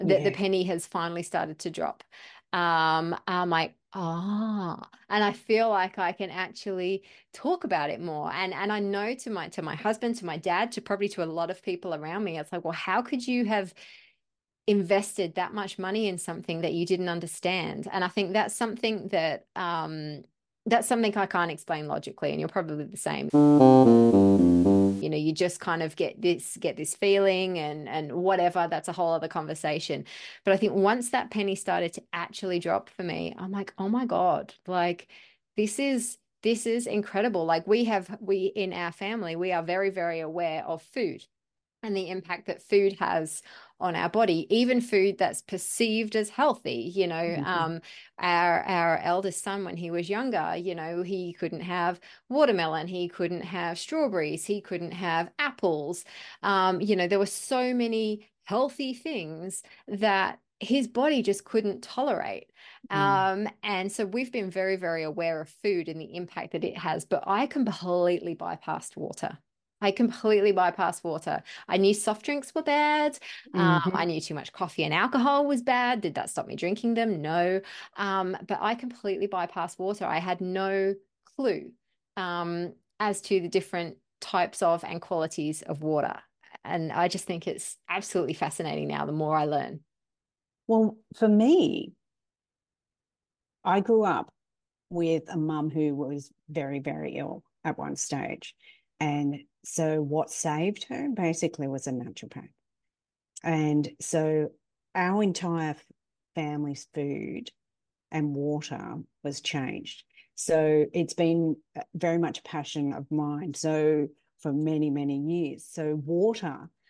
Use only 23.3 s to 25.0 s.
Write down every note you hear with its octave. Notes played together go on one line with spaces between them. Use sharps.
D3
C3
A#2
G2
F2
G2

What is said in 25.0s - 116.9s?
You know, you just kind of get this get this feeling, and and whatever. That's a whole other conversation. But I think once that penny started to actually drop for me, I'm like, oh my god, like this is this is incredible. Like we have we in our family, we are very very aware of food and the impact that food has on our body even food that's perceived as healthy you know mm-hmm. um, our our eldest son when he was younger you know he couldn't have watermelon he couldn't have strawberries he couldn't have apples um, you know there were so many healthy things that his body just couldn't tolerate. Mm. Um, and so we've been very, very aware of food and the impact that it has. But I completely bypassed water. I completely bypassed water. I knew soft drinks were bad. Um, mm-hmm. I knew too much coffee and alcohol was bad. Did that stop me drinking them? No. Um, but I completely bypassed water. I had no clue um, as to the different types of and qualities of water. And I just think it's absolutely fascinating now the more I learn. Well, for me, I grew up with a mum who was very, very ill at one stage. And so what saved her basically was a naturopath. And so our entire family's food and water was changed. So it's been uh, very much a passion of mine. So for many, many years. So water